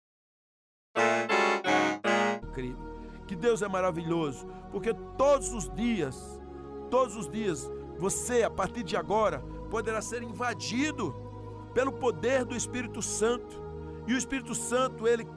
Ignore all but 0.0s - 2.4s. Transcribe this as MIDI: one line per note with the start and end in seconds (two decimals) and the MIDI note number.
0.96 1.21 46
0.96 1.21 57
1.29 1.54 55
1.29 1.54 56
1.29 1.54 61
1.29 1.54 65
1.29 1.54 66
1.29 1.54 69
1.65 1.89 44
1.65 1.89 49
1.65 1.89 54
1.65 1.89 56
1.65 1.89 63
1.65 1.89 66
2.05 2.31 46
2.05 2.31 56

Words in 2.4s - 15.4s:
incrível, que Deus é maravilhoso, porque todos os dias, todos os dias, você, a partir de agora, poderá ser invadido pelo poder do Espírito Santo. E o Espírito Santo, ele